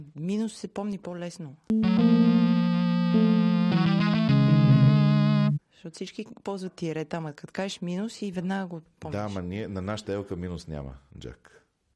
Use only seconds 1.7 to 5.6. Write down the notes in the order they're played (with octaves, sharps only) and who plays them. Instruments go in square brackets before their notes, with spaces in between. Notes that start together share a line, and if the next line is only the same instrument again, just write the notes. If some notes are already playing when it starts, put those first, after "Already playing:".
Already playing: [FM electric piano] A3
[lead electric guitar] F#3
[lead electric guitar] F3 [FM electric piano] A#3
[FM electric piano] A3
[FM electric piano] E3 [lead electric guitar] F#3
[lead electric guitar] G3
G#3
A3
[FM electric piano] C#3 [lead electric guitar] G#3
[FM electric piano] D#3
C3
D3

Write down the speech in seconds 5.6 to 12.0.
Защото всички ползват тирета, ама като кажеш минус и веднага го помниш. Да, ама ние, на нашата елка минус няма, Джак.